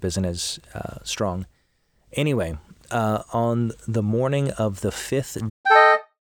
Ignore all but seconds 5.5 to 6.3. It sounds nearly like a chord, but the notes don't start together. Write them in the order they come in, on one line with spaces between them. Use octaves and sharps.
G5 A4 D#5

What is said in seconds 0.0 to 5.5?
isn't as uh, strong. Anyway, uh, on the morning of the fifth